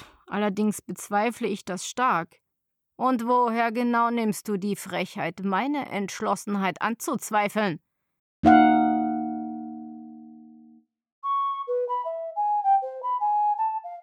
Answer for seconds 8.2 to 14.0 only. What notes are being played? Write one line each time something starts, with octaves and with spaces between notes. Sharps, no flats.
A#3 D#4 F5 F#5
C#6
B4
B5
E5
G#5
G5
C5
B5
G#5
A5
F5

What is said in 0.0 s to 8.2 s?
allerdings bezweifle ich das stark. Und woher genau nimmst du die Frechheit, meine Entschlossenheit anzuzweifeln?